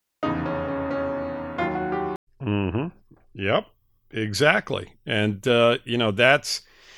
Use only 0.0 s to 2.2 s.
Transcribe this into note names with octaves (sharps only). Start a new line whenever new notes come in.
F1 E2 C#3 D#4
C#4
C#4
C#4
D#2 D#3 F#3 F4
F#4
G4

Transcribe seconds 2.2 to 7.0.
Mm-hmm. Yep. Exactly. And uh, you know that's